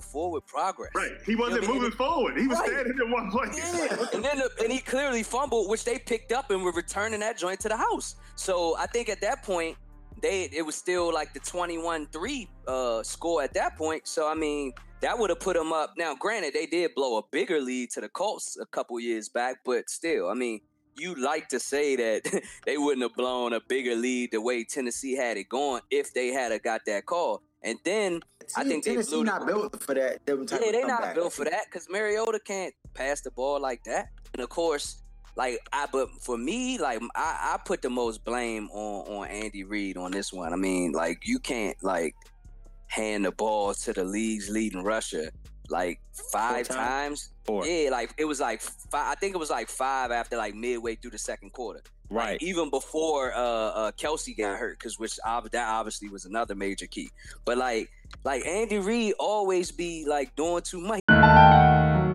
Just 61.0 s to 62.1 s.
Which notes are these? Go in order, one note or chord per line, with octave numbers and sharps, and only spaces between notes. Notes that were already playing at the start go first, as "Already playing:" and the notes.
D#2 D#3 A3 F#6
A5
G5
F#5
F#3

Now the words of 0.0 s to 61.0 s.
Forward progress? Right. He wasn't you know moving I mean? forward. He was right. standing in one place. Yeah. and then the, and he clearly fumbled, which they picked up and were returning that joint to the house. So I think at that point they it was still like the 21-3 uh, score at that point. So I mean, that would have put them up. Now, granted, they did blow a bigger lead to the Colts a couple years back, but still, I mean, you like to say that they wouldn't have blown a bigger lead the way Tennessee had it going if they had a got that call. And then See, I think Tennessee they not built for that. yeah, they're not built for that because Mariota can't pass the ball like that. And of course, like I but for me, like I, I put the most blame on on Andy Reid on this one. I mean, like you can't like hand the ball to the league's leading rusher like five times. Four. Yeah, like it was like five. I think it was like five after like midway through the second quarter. Right. Like, even before uh, uh, Kelce got hurt, because which that obviously was another major key. But like like Andy Reid always be like doing too much.